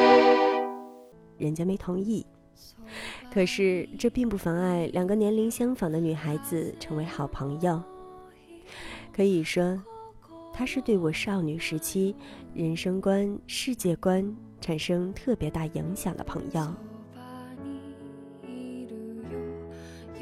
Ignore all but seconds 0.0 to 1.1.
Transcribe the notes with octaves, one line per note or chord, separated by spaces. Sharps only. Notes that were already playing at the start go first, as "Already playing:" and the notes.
Already playing: B3 D#4 G4 B4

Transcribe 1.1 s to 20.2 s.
人家没同意。可是，这并不妨碍两个年龄相仿的女孩子成为好朋友。可以说，她是对我少女时期人生观、世界观产生特别大影响的朋友。